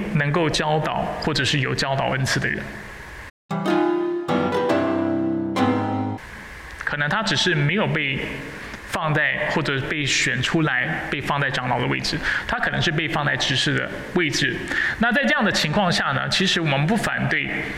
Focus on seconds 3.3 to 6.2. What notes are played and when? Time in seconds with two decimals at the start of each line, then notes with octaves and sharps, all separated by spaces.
3.51 E3 G3
3.66 D#4 F4 G#5
4.28 F#2 D#3 E3 G3 B3
4.52 G4 A4 B4
4.69 G2 C3 D4 E4
5.56 G#2 B3 C4 G5 C6